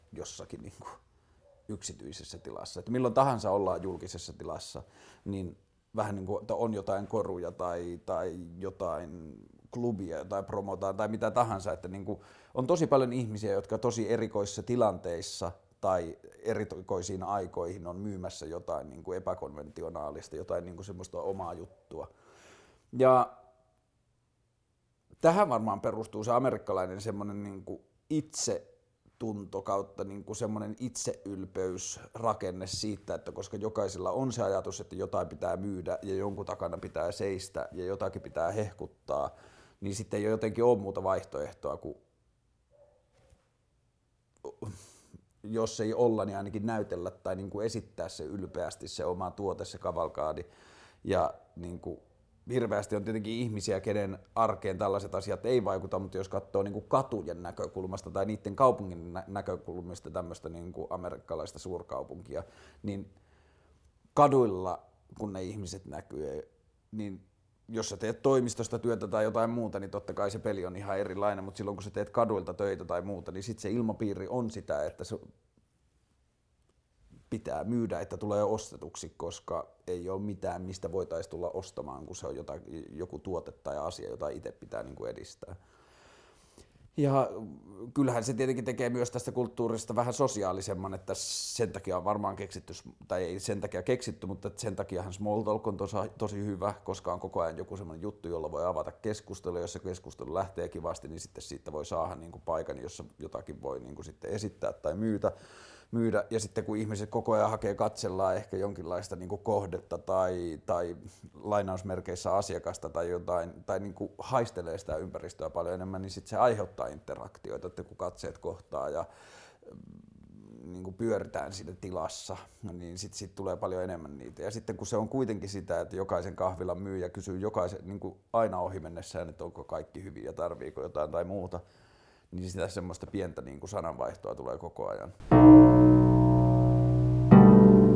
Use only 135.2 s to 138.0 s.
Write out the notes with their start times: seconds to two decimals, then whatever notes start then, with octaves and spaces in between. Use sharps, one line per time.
135.31 B1
137.31 B2 D3 G3 A3